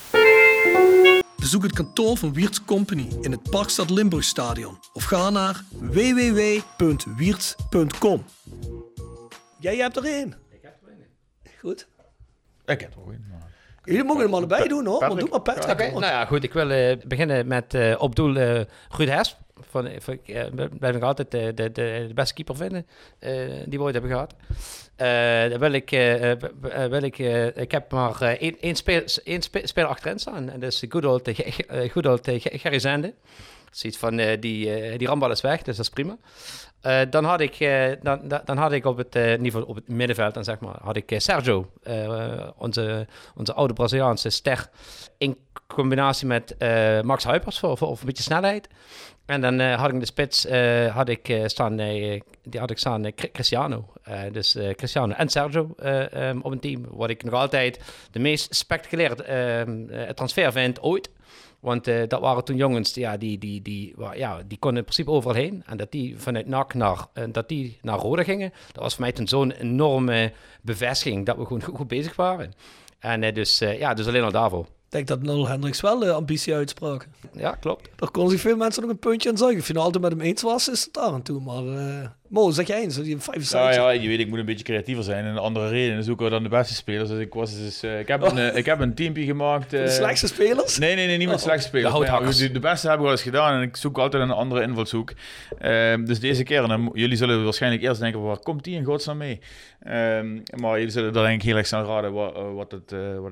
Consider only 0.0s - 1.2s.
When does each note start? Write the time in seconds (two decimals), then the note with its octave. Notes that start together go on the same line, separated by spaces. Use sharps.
0.14 A4 A#4
0.24 C5
0.35 C5
0.65 F4
0.75 F#4
1.04 C#5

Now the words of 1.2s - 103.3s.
Bezoek het kantoor van Wiert's Company in het Parkstad Limburgstadion of ga naar www.wiertz.com. Jij hebt er één. Ik heb er één. Goed. Ik heb er maar- Jullie mogen hem allebei doen hoor. Maar Patrick. doe maar Patrick. Hoor. nou ja, goed. Ik wil eh, beginnen met eh, op doel eh Ruud Hesp. Van, van, blijf ik altijd de, de, de, de beste keeper vinden eh, die we ooit hebben gehad. Eh, dan wil ik, wil ik, ik heb maar eh, één, één, speel, één spe- speler achterin staan. En dat is good old, good old Ge- Gerry Zende. Zoiets van, eh, die, eh, die rambal is weg, dus dat is prima. Eh, dan, had ik, dan, dan, had ik op het, niveau, op het middenveld, dan zeg maar, had ik Sergio, onze, onze oude Braziliaanse ster, in combinatie met Max Huipers voor, voor, een beetje snelheid. En dan had ik de spits had ik, staan, die had ik staan Cri- Cristiano. Dus Cristiano en Sergio op een team. Wat ik nog altijd de meest spectaculaire transfer vind ooit. Want eh, dat waren toen jongens, ja, die, die, die, ja, die konden in principe overal heen. En dat die vanuit NAC naar, eh, dat die naar Rode gingen, dat was voor mij toen zo'n enorme bevestiging dat we gewoon goed, bezig waren. En eh, dus, ja, dus alleen al daarvoor. Ik denk dat Nol Hendricks wel de ambitie uitsprak. Ja, klopt. Daar konden zich veel mensen nog een puntje aan zeggen. Of je nou altijd met hem eens was, is het daar aan toe. Maar eh Mo, zeg jij eens? Die vijf Ja, aside. ja, je weet, ik moet een beetje creatiever zijn en andere redenen zoeken we dan de beste spelers. Dus ik, was dus, eh, ik, heb een, eh, ik heb een teampje gemaakt. De slechtste spelers? Nee, nee, nee, niet met Oh. slechte spelers. De Maar ja, houthakkers. de, de beste heb ik wel eens gedaan en ik zoek altijd een andere invalshoek. Ehm, dus deze keer, en jullie zullen waarschijnlijk eerst denken, waar komt die in godsnaam mee? Ehm, maar jullie zullen daar denk ik heel erg aan raden wat, wat, het, wat,